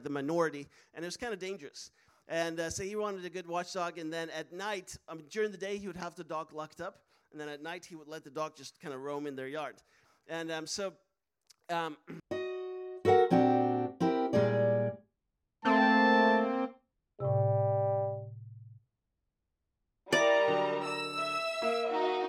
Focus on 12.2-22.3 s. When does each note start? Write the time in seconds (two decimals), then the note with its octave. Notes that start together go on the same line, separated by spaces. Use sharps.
12.31 F#4 D#5
13.05 F#4 A4 A#4 F5 F#5
13.30 A#2 C4 D4 F#4 G4
14.00 C4 E4 G4 A#4
14.33 A#2 G3 G#3 G#4 D5
15.65 A3 A#3 C4 A5
17.20 A2 C3 G3
20.12 G3 E4 A#4 D5 D#5 A#5
20.47 D3 F#3
20.84 E6
21.18 E5
21.62 A#3 E7
21.90 D#4 F#4